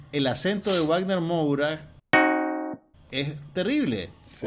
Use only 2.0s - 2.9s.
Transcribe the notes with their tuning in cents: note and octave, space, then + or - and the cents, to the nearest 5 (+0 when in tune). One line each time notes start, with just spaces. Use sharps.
C4 +45 D#4 +0 F#4 +0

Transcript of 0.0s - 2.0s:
el acento de Wagner Moura